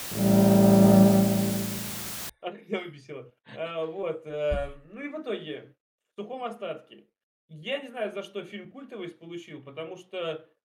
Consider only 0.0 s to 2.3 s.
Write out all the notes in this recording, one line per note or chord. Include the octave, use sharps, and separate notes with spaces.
A1 G3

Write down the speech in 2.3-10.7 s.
Она меня выбесила. А, вот, а, ну и в итоге, в сухом остатке. Я не знаю, за что фильм культовость получил, потому что